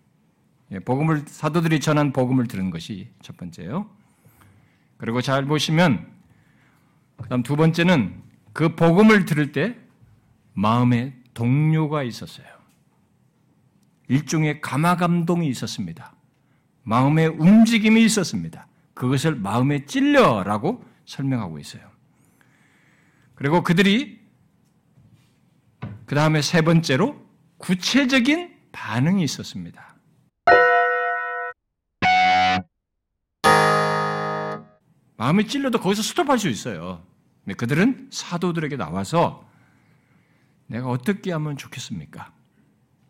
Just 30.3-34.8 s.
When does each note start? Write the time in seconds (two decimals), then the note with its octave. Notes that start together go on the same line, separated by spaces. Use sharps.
30.47 B4 F5 E6 F#6 A#6
32.03 F#2 F#5
33.44 G#2 D#3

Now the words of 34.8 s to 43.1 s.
마음에 찔려도 거기서 스톱할 수 있어요. 그들은 사도들에게 나와서 내가 어떻게 하면 좋겠습니까?